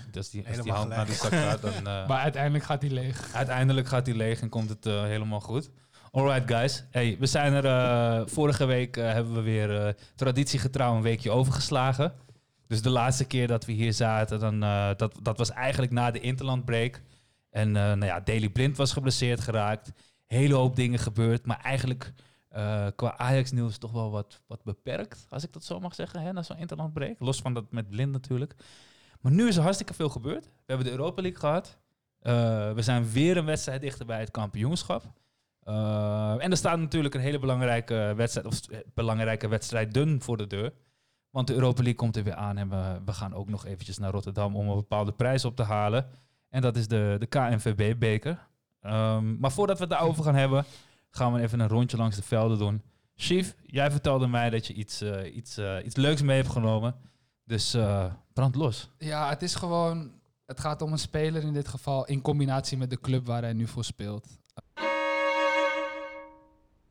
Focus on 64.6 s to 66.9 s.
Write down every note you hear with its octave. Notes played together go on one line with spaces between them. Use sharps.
D#4 C#5